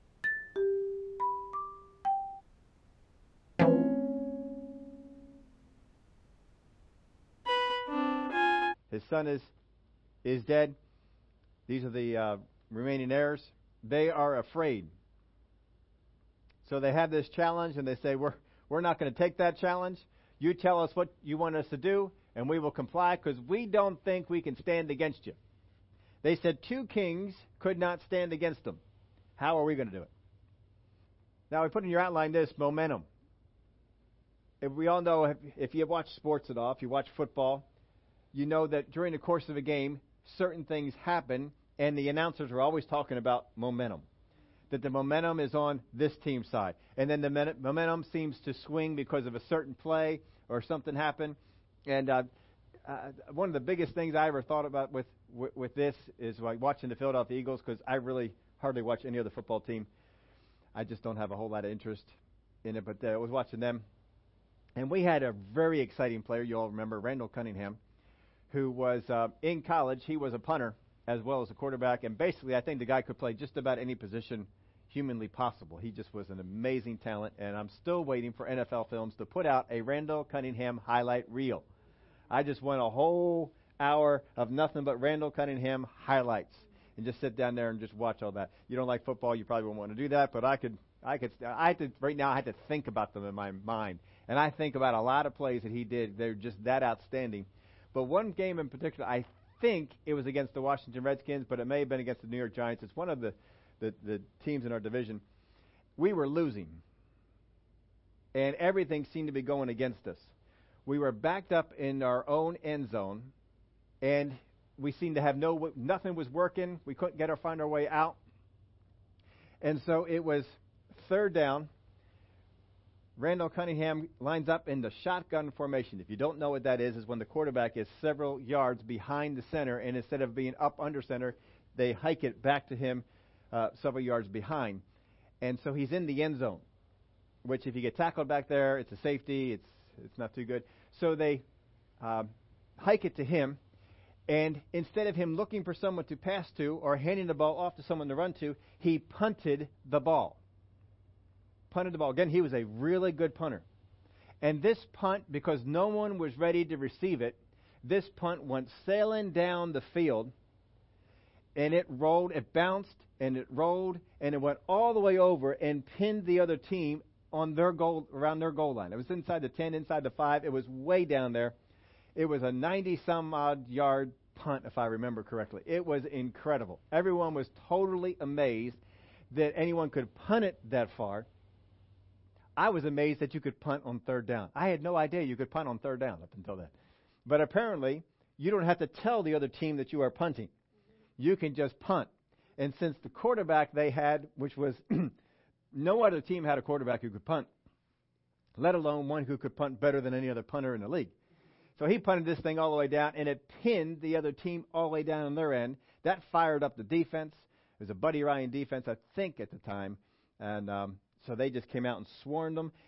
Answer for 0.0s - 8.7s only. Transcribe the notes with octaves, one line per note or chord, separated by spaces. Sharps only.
A6
G4
B5
D6
G5
E3 F3 A3 C4 C#4
B4 B5
C4 D4
F4 G#5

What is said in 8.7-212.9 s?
His son is is dead. These are the uh, remaining heirs. They are afraid. So they have this challenge, and they say, "We're we're not going to take that challenge. You tell us what you want us to do, and we will comply because we don't think we can stand against you." They said two kings could not stand against them. How are we going to do it? Now, I put in your outline this momentum. If we all know, if, if you watch sports at all, if you watch football, you know that during the course of a game, certain things happen, and the announcers are always talking about momentum. That the momentum is on this team's side. And then the momentum seems to swing because of a certain play or something happened. And uh, uh, one of the biggest things I ever thought about with, with, with this is like watching the Philadelphia Eagles because I really hardly watch any other football team. I just don't have a whole lot of interest in it, but uh, I was watching them. And we had a very exciting player, you all remember, Randall Cunningham, who was uh, in college. He was a punter as well as a quarterback, and basically, I think the guy could play just about any position humanly possible. He just was an amazing talent, and I'm still waiting for NFL Films to put out a Randall Cunningham highlight reel. I just want a whole hour of nothing but Randall Cunningham highlights and just sit down there and just watch all that. You don't like football, you probably won't want to do that, but I could, I could, I had to, right now I had to think about them in my mind. And I think about a lot of plays that he did. They're just that outstanding. But one game in particular, I think it was against the Washington Redskins, but it may have been against the New York Giants. It's one of the, the, the teams in our division. We were losing. And everything seemed to be going against us. We were backed up in our own end zone, and we seemed to have no nothing was working. We couldn't get our find our way out, and so it was third down. Randall Cunningham lines up in the shotgun formation. If you don't know what that is, is when the quarterback is several yards behind the center, and instead of being up under center, they hike it back to him uh, several yards behind, and so he's in the end zone. Which, if you get tackled back there, it's a safety. It's it's not too good. So they uh, hike it to him, and instead of him looking for someone to pass to or handing the ball off to someone to run to, he punted the ball. Punted the ball. Again, he was a really good punter. And this punt, because no one was ready to receive it, this punt went sailing down the field and it rolled, it bounced and it rolled and it went all the way over and pinned the other team on their goal around their goal line. It was inside the 10, inside the 5. It was way down there it was a 90 some odd yard punt, if I remember correctly. It was incredible. Everyone was totally amazed that anyone could punt it that far. I was amazed that you could punt on third down. I had no idea you could punt on third down up until then. But apparently, you don't have to tell the other team that you are punting. You can just punt. And since the quarterback they had, which was no other team had a quarterback who could punt, let alone one who could punt better than any other punter in the league. So he punted this thing all the way down, and it pinned the other team all the way down on their end. That fired up the defense. It was a Buddy Ryan defense, I think, at the time. And um, so they just came out and swarmed them.